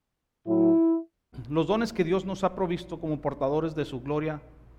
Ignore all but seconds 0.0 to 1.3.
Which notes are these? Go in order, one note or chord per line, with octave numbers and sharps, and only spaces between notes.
A2 F#3 E4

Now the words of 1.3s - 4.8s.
los dones que Dios nos ha provisto como portadores de su gloria